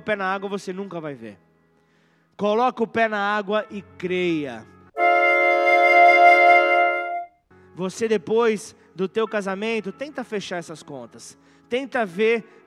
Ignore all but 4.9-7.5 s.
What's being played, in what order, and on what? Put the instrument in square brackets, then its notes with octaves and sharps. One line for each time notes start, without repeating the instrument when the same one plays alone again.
[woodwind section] D#4 F4 A4 C#5 F5